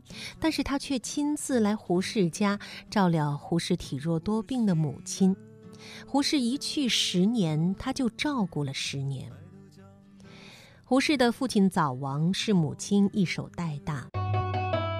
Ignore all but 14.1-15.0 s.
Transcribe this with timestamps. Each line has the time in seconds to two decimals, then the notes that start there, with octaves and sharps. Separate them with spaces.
14.14 G2 F#4
14.28 G#2
14.34 F#4
14.41 G2
14.54 F#4
14.73 E4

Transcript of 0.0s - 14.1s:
但是他却亲自来胡适家照料胡适体弱多病的母亲。胡适一去十年，他就照顾了十年。胡适的父亲早亡，是母亲一手带，